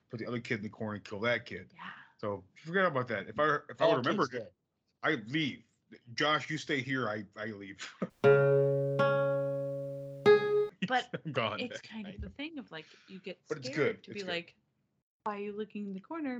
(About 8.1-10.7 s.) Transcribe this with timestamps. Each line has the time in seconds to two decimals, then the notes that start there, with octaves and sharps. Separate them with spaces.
8.24 C#3
8.99 C#4
10.26 G#4